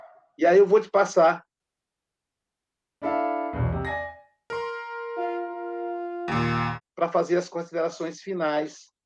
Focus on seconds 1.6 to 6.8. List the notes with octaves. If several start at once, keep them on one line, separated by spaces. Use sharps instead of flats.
D4 E4 A4 E5 F5
B1 E2
C3
D5 G#5 A#6
A#4 C6
F4
F4
D#2 A#2